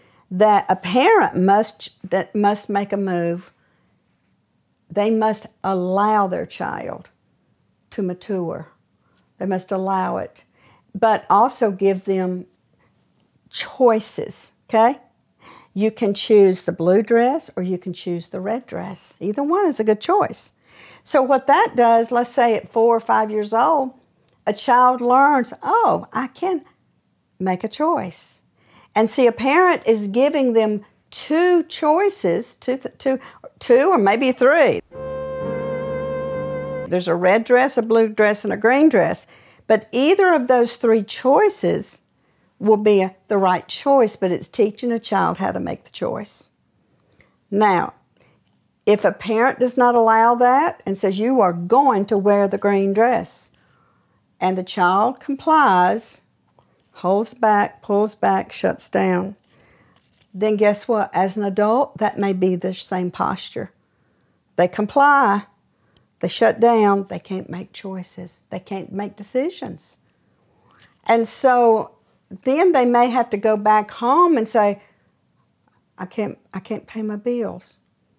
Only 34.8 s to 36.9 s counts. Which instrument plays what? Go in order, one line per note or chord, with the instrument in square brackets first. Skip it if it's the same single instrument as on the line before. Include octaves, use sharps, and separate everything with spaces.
[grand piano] D2 [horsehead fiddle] C5
[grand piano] D3 G3 A#3
D2
D3 G3 A#3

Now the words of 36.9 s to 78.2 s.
There's a red dress, a blue dress, and a green dress. But either of those three choices will be the right choice, but it's teaching a child how to make the choice. Now, if a parent does not allow that and says, You are going to wear the green dress, and the child complies, holds back, pulls back, shuts down, then guess what? As an adult, that may be the same posture. They comply, they shut down, they can't make choices, they can't make decisions. And so then they may have to go back home and say, I can't, I can't pay my bills.